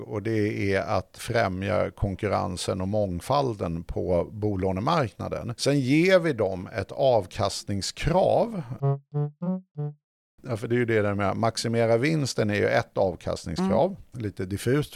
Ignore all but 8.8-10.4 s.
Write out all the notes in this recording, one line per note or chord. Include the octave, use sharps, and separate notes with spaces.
C#3
D3
F3
F#3
D3